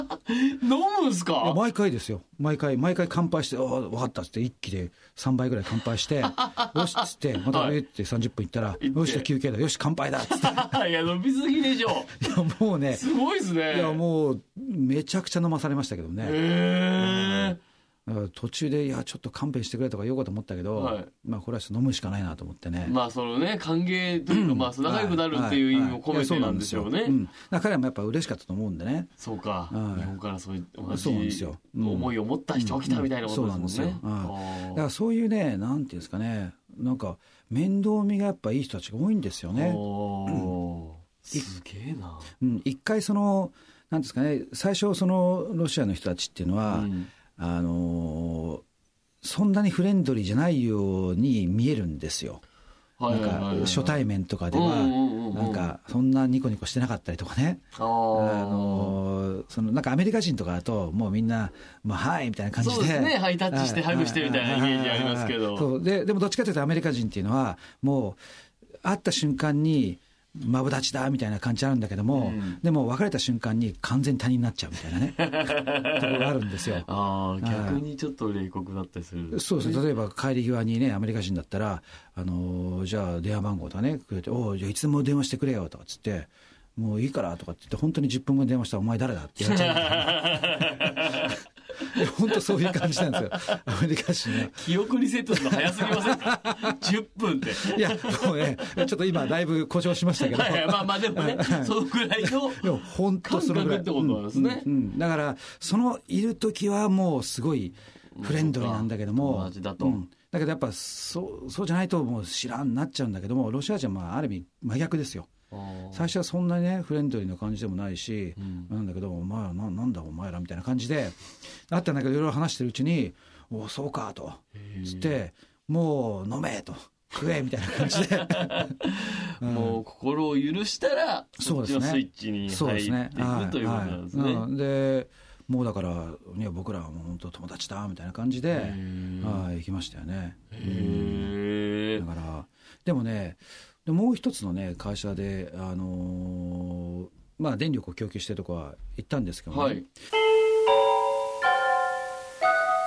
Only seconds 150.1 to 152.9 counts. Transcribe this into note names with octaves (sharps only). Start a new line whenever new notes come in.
A4 A5 C7 G7
C#5 G5 A#5 B5
C5 F#5 G5 C6 F6 A6
E5 F#5 D#6 F#6